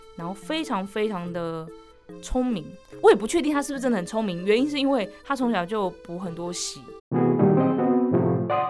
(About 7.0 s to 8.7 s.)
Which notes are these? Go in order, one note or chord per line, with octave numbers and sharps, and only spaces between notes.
C3 E3 A3 B3 F#4 G#4
A#2 D#3 F#3 G3 A#3 D#4
C4 G#4 D#5
B3 C4 F#4
A2 C3 F3 A3
D5 F#5 C6 D#6